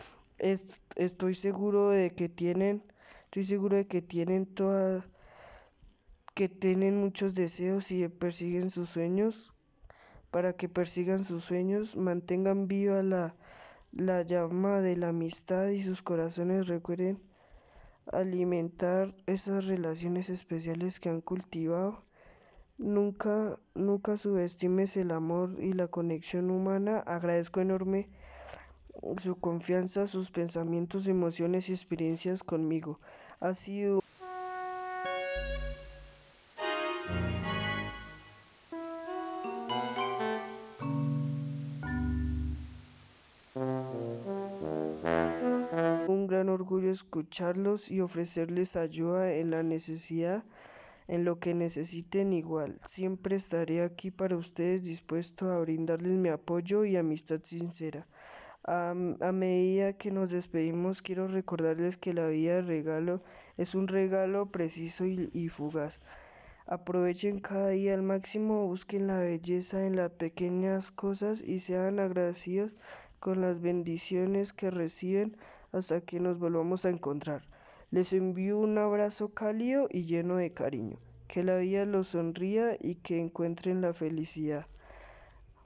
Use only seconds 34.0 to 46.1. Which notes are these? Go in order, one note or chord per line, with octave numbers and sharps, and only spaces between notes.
F#4
C#5
G1
D#4 F4 F#4 G#4 D#5 A#5
A#1 F2 C3 D#4 F6
G#1 D#4 G#5 C#6 F#6 B6
E4
F#4
A#3 G4
B2 B5 F#7
G4 F#5 C6 D7
A3
B2 D3 A#3 C#4
D2 G2 B3 A6
C3
A#2
G3
D#2
E2
B3
E3